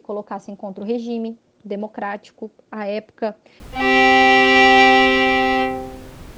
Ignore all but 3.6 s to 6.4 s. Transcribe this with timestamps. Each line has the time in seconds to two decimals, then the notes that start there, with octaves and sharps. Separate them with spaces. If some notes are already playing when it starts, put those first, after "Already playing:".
3.76 C4 G4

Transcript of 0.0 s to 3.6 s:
colocassem contra o regime democrático à época